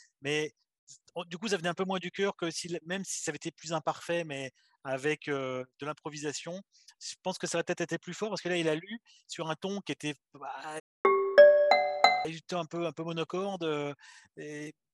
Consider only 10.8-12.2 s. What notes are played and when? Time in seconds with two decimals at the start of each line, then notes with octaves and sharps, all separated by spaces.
11.05 G4
11.38 D5
11.71 F#5
12.04 F#5